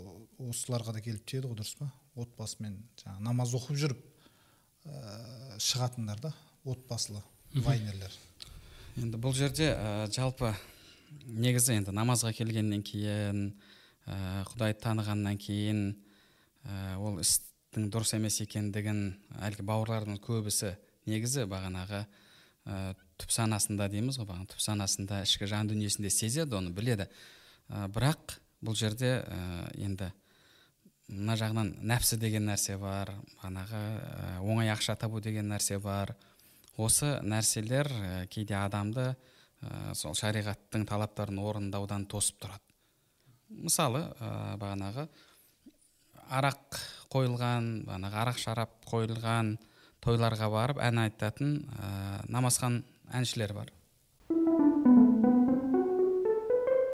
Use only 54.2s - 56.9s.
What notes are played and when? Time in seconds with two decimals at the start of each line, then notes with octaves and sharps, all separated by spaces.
54.30 E4
54.47 E4
54.59 D4
54.85 B3
54.97 A3
55.24 B3
55.48 C4
55.74 F#4
55.99 F#4
56.25 A4
56.50 B4
56.67 C5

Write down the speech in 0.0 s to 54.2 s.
осыларға да келіп тиеді ғой дұрыс па? Отбасымен жаңағы намаз оқып жүріп ә, шығатындар да отбасылы вайнерлер. Енді бұл жерде ә, жалпы негізі енді намазға келгеннен кейін ә, құдайды танығаннан кейін ә, ол істің дұрыс емес екендігін әлгі бауырлардың көбісі негізі бағанағы ә, түп санасында дейміз ғой бағана түп санасында ішкі жан дүниесінде сезеді оны біледі. Ә, бірақ бұл жерде ә, енді мына жағынан нәпсі деген нәрсе бар бағанағы ә, оңай ақша табу деген нәрсе бар. Осы нәрселер ә, кейде адамды ә, сол шариғаттың талаптарын орындаудан тосып тұрады. Мысалы ә, бағанағы арақ қойылған бағанағы арақ шарап қойылған тойларға барып ән айтатын ә, намазхан әншілер бар.